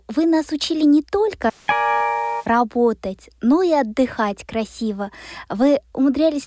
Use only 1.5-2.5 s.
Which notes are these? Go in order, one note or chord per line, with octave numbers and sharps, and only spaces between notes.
A#4 D5 G#5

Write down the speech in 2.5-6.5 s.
работать, но и отдыхать красиво. Вы умудрялись